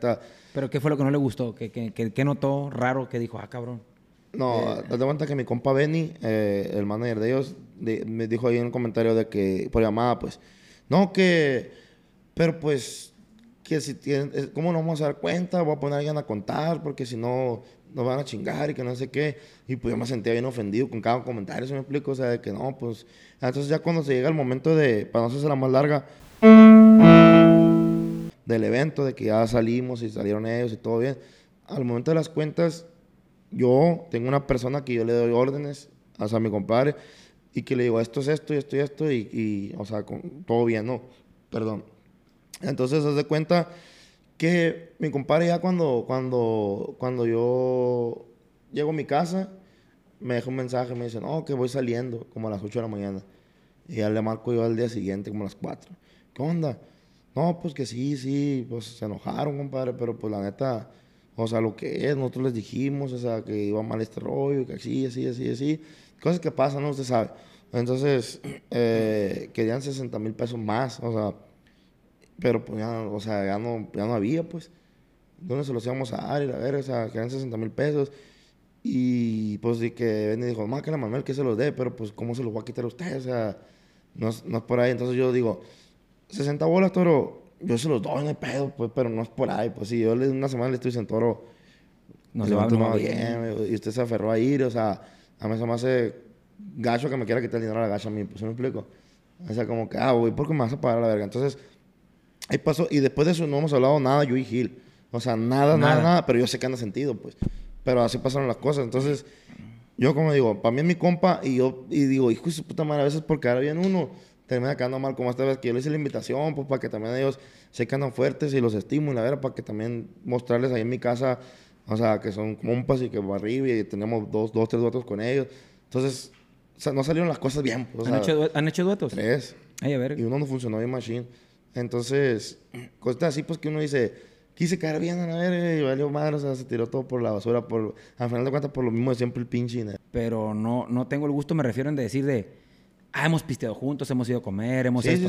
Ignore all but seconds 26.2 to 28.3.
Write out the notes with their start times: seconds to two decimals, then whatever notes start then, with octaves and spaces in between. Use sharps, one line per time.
26.43 A3
27.01 E3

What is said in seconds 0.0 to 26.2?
y tal. Pero ¿qué fue lo que no le gustó? ¿Qué, qué, qué- qué notó raro que dijo, ah, cabrón? No, date cuenta que mi compa Benny, eh, el manager de ellos, de- me dijo ahí en un comentario de que, por llamada, pues, no, que, pero pues, que si tienen, eh, ¿cómo nos vamos a dar cuenta? Voy a poner a alguien a contar, porque si no, nos van a chingar y que no sé qué. Y pues yo me sentía bien ofendido con cada comentario, ¿se me explico? O sea, de que no, pues, entonces ya cuando se llega el momento de, para no hacerse la más larga,